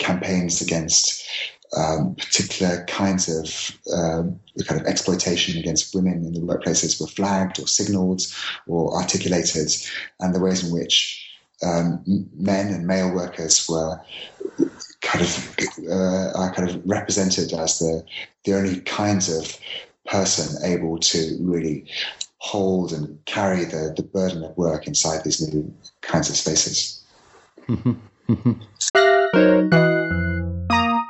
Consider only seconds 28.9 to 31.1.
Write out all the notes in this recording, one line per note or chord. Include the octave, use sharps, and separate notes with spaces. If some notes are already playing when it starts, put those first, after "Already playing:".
G4 E5 F5 F6 F#6 A#6
F#3 D#4 A#4 C5 C#5
E3 F#4 D#5 F#6 C7
F2
A#3 A#5 D#6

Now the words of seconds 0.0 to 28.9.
campaigns against um, particular kinds of um, kind of exploitation against women in the workplaces were flagged or signalled or articulated, and the ways in which um, men and male workers were kind of uh, are kind of represented as the the only kinds of person able to really hold and carry the, the burden of work inside these new kinds of spaces. Mm-hmm. Mm-hmm.